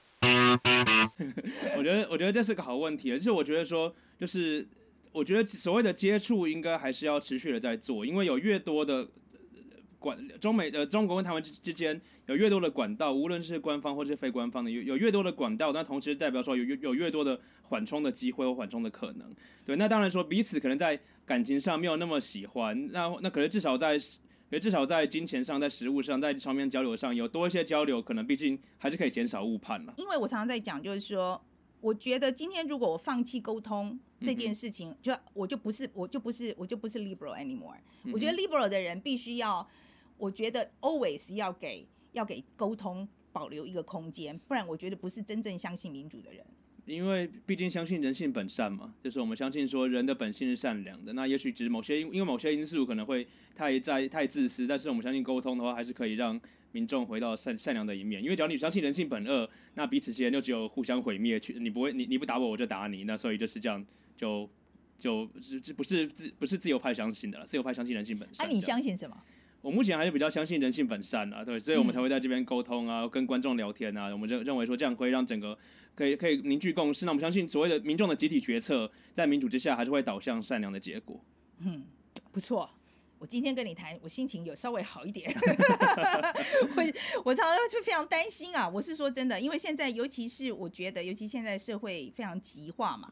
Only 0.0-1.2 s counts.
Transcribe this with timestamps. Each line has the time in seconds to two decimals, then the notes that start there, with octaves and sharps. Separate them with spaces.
0.23 B2
0.66 B2
0.87 A2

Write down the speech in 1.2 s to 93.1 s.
我觉得我觉得这是个好问题，而是我觉得说，就是我觉得所谓的接触应该还是要持续的在做，因为有越多的管中美呃中国跟台湾之之间有越多的管道，无论是官方或是非官方的，有有越多的管道，那同时代表说有有有越多的缓冲的机会或缓冲的可能。对，那当然说彼此可能在感情上没有那么喜欢，那那可能至少在。可至少在金钱上、在食物上、在双边交流上有多一些交流，可能毕竟还是可以减少误判嘛。因为我常常在讲，就是说，我觉得今天如果我放弃沟通这件事情，就我就不是，我就不是，我就不是 liberal anymore。我觉得 liberal 的人必须要，我觉得 always 要给要给沟通保留一个空间，不然我觉得不是真正相信民主的人。因为毕竟相信人性本善嘛，就是我们相信说人的本性是善良的。那也许只是某些因因为某些因素可能会太在太自私，但是我们相信沟通的话，还是可以让民众回到善善良的一面。因为只要你相信人性本恶，那彼此之间就只有互相毁灭。去你不会你你不打我我就打你，那所以就是这样就就这不是自不是自由派相信的了，自由派相信人性本善。那你相信什么？我目前还是比较相信人性本善啊，对，所以我们才会在这边沟通啊，跟观众聊天啊。我们认认为说这样可以让整个可以可以凝聚共识。那我们相信所谓的民众的集体决策，在民主之下还是会导向善良的结果。嗯，不错。我今天跟你谈，我心情有稍微好一点。我我常常就非常担心啊，我是说真的，因为现在尤其是我觉得，尤其现在社会非常极化嘛。